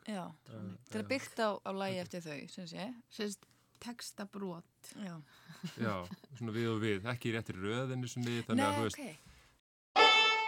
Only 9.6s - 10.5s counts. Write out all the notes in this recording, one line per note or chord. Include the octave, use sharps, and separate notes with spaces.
A4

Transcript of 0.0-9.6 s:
já, þetta er byggt á, á lagi eftir þau, sem sé. sérst textabrót Já, Já, svona við og við, ekki í réttir röðinu sinni, þannig Nei, að þú veist,